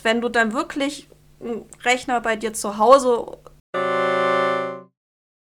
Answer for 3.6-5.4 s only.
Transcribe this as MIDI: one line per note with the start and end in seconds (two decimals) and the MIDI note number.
3.74 4.82 48
3.74 4.82 54
3.74 4.82 74
3.74 4.82 84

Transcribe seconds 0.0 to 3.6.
Wenn du dann wirklich einen Rechner bei dir zu Hause